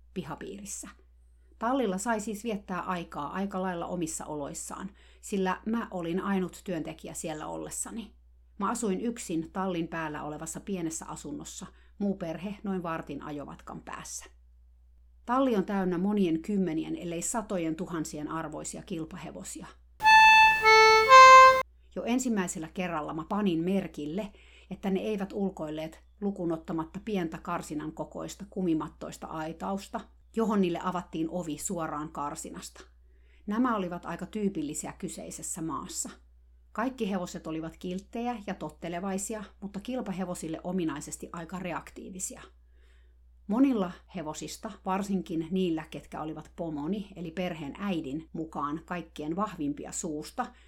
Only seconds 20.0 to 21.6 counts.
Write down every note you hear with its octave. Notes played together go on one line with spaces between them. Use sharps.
A5
A4
C5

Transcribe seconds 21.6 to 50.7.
Jo ensimmäisellä kerralla mä panin merkille, että ne eivät ulkoilleet lukunottamatta pientä karsinan kokoista kumimattoista aitausta– johon niille avattiin ovi suoraan karsinasta. Nämä olivat aika tyypillisiä kyseisessä maassa. Kaikki hevoset olivat kilttejä ja tottelevaisia, mutta kilpahevosille ominaisesti aika reaktiivisia. Monilla hevosista, varsinkin niillä, ketkä olivat pomoni, eli perheen äidin mukaan kaikkien vahvimpia suusta,